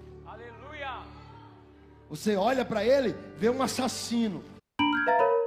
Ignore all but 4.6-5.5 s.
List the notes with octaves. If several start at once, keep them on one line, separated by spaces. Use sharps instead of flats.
D4 A#5 B5 D7 F#7
F6 G6 G#6
B4 E5 F5 A#5 A6
A#4 C#5 B5